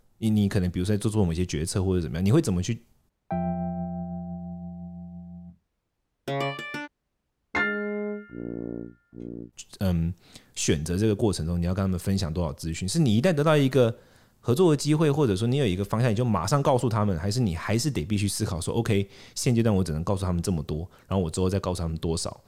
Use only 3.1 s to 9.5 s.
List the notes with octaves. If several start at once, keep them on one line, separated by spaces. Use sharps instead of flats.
E2 F3 E5 G5
C#3
D5
D5
D4
G#3 F6 A6 C7
A#1
A#1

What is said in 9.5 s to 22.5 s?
嗯选择这个过程中你要跟他们分享多少资讯？是你一旦得到一个 合作的机会，或者说你有一个方向，你就马上告诉他们，还是你还是得必须思考说，OK，现阶段我只能告诉他们这么多，然后我之后再告诉他们多少？